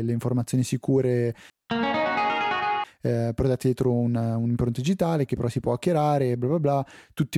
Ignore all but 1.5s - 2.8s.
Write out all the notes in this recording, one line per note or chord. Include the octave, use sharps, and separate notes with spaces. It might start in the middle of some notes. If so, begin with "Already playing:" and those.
A#3
C#4
D#4
F#4
G#4
A#4
G#4
F#4
G#4